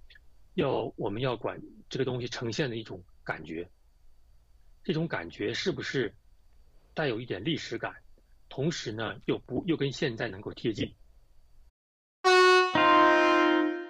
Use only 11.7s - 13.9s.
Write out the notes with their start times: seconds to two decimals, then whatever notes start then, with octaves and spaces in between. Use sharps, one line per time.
12.25 F#4
12.75 C4 D#4 F4